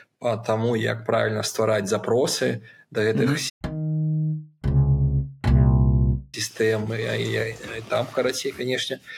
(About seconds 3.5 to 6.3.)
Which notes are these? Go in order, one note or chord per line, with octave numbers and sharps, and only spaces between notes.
D#3
C#2 C3
C2 A#2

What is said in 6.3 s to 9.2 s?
сістэм там карацей конечно